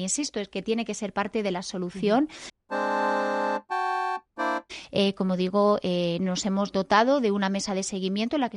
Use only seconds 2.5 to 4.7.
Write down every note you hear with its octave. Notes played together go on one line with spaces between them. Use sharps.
G#3 C4 D4 C5 A5
F#4 G5 A5
A#3 D4 E4 C5 D5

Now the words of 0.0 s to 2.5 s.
insisto, es que tiene que ser parte de la solución.